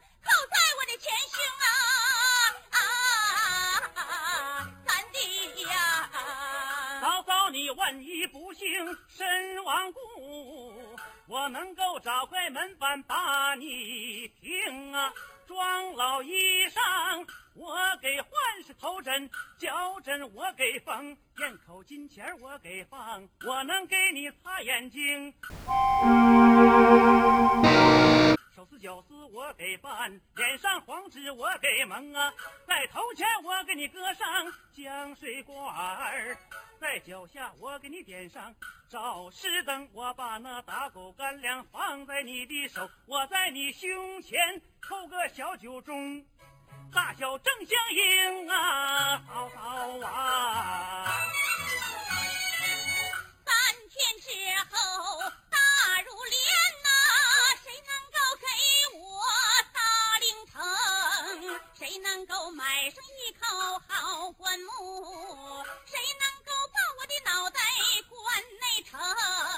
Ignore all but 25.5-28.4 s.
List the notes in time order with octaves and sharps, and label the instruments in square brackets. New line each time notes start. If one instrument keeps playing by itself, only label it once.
[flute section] F#5 G5 C6
[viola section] A#3 G4
[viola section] F#3 A#3 A#4 [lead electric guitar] D#4 B4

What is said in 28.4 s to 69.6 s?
手撕脚撕我给办，脸上黄纸我给蒙啊，在头前我给你搁上江水罐儿。在脚下我给你点上照石灯，我把那打狗干粮放在你的手，我在你胸前扣个小酒盅，大小正相应啊，好好啊。三天之后大如莲呐、谁能够给我大灵棚？谁能够买上一口好棺木？谁能够把我的脑袋棺内盛？